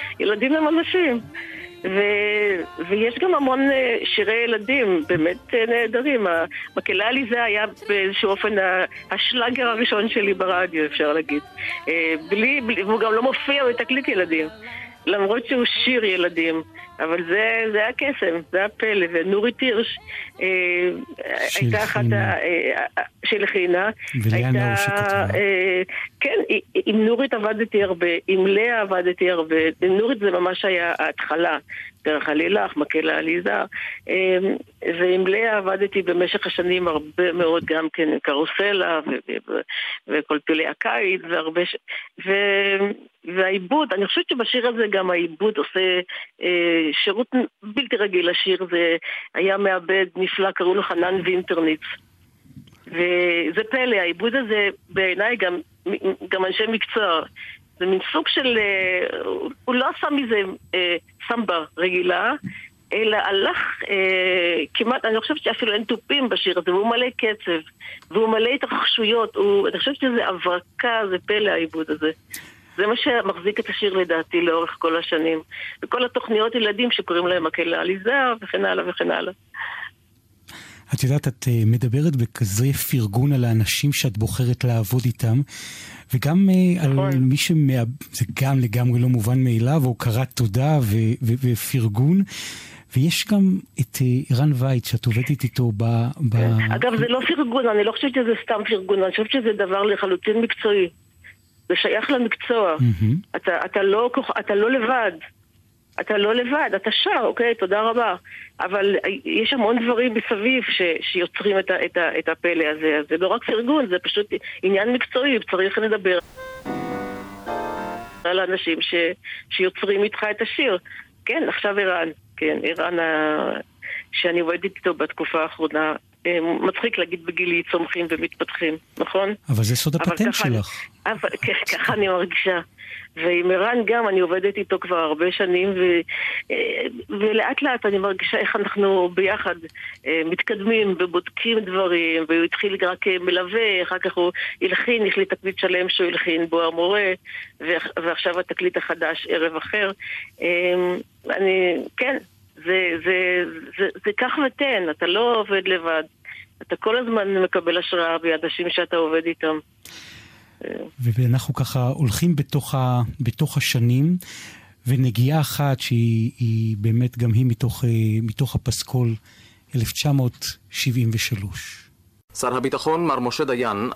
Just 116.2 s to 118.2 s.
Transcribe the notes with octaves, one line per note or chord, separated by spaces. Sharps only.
C5
C#2 G#2 C3 E3 B3 D4 F#4
G2
A#2 D#4 G#4 A4 C5 D5 F5 G6
G2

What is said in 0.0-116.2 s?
ילדים הם אנשים. ו- ויש גם המון אה, שירי ילדים באמת אה, נהדרים. המקהלה עליזה היה באיזשהו אופן השלאגר הראשון שלי ברדיו, אפשר להגיד. אה, בלי, בלי, והוא גם לא מופיע בתקליט ילדים. למרות שהוא שיר ילדים, אבל זה, זה היה קסם, זה היה פלא, ונורית הירש אה, הייתה אחת. ה... אה, אה, שהלחינה. ולאה שכתבה. אה, כן, עם נורית עבדתי הרבה, עם לאה עבדתי הרבה, עם נורית זה ממש היה ההתחלה, דרך הלילך, מקהלה עליזה, אה, ועם לאה עבדתי במשך השנים הרבה מאוד גם כן, קרוסלה וכל פילי הקיץ, והרבה ש... ו... והעיבוד, אני חושבת שבשיר הזה גם העיבוד עושה אה, שירות בלתי רגיל לשיר, זה היה מעבד נפלא, קראו לו חנן וינטרניץ. וזה פלא, העיבוד הזה בעיניי גם, גם אנשי מקצוע. זה מין סוג של... אה, הוא לא עשה מזה אה, סמבה רגילה, אלא הלך אה, כמעט, אני חושבת שאפילו אין תופים בשיר הזה, והוא מלא קצב, והוא מלא התרחשויות, אני חושבת שזה הברקה, זה פלא העיבוד הזה. זה מה שמחזיק את השיר לדעתי לאורך כל השנים. וכל התוכניות ילדים שקוראים להם מקהלה עליזה וכן הלאה וכן הלאה. את יודעת, את אה, מדברת בכזה פרגון על האנשים שאת בוחרת לעבוד איתם, וגם אה, על נכון. מי שמאב... זה גם לגמרי לא מובן מאליו, הוקרת תודה ו- ו- ופרגון. ויש גם את אה, ערן וייץ, שאת עובדת איתו ב... ב... אגב, זה לא פרגון, אני לא חושבת שזה סתם פרגון, אני חושבת שזה דבר לחלוטין מקצועי. זה שייך למקצוע. מהמם. אתה, אתה, לא, אתה לא לבד. אתה לא לבד, אתה שר, אוקיי, תודה רבה. אבל יש המון דברים מסביב ש, שיוצרים את, ה, את, ה, את הפלא הזה. זה לא רק פרגון, זה פשוט עניין מקצועי, צריך לדבר